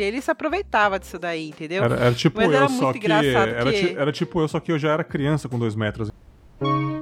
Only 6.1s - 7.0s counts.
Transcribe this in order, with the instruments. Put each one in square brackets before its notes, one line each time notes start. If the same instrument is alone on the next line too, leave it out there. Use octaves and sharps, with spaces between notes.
[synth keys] C#3 C#6 [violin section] D#4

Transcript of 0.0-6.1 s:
Ele se aproveitava disso daí, entendeu? Era, era tipo Mas eu, era só que. Era, que- ti- era tipo eu, só que eu já era criança com dois metros,